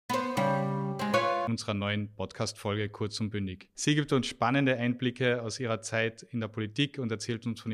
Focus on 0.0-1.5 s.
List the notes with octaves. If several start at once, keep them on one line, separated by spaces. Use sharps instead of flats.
B3 C5
C#3 G3
G#3 C4
F4 B4 C#5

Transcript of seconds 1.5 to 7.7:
unserer neuen Podcast-Folge Kurz und Bündig. Sie gibt uns spannende Einblicke aus ihrer Zeit in der Politik und erzählt uns von